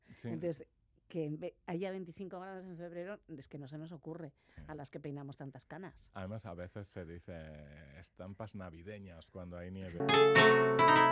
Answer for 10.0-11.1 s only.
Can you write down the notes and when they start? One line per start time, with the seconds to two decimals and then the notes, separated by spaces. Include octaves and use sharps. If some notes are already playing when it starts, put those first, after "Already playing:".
Already playing: C#3 F#3 A3
10.09 G#4 A4
10.35 C3 F#3 A3 F#4
10.79 E4
10.88 D#4
10.96 E4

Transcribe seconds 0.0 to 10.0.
Sí. Entonces, que en haya 25 grados en febrero es que no se nos ocurre Sí. a las que peinamos tantas canas. Además, a veces se dice estampas navideñas cuando hay nieve.